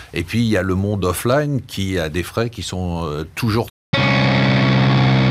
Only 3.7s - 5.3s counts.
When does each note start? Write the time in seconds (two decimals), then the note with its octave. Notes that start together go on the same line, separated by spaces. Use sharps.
3.94 C2 C#4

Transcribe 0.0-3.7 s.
Et puis il y a le monde offline qui a des frais qui sont toujours